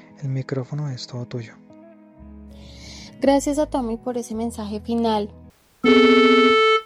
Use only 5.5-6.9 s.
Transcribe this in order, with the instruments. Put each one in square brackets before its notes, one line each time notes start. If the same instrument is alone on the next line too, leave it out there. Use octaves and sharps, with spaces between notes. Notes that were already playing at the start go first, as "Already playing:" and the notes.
[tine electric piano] B3 C4 G#4 [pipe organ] A4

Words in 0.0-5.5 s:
El micrófono es todo tuyo. Gracias a Tommy por ese mensaje final.